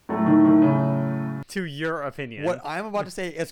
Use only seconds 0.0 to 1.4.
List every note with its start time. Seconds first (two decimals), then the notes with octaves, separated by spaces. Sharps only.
0.09 A2 F#3 A3
0.26 D#3
0.45 D#3
0.62 C#3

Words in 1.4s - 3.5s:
To your opinion. what I'm about to say is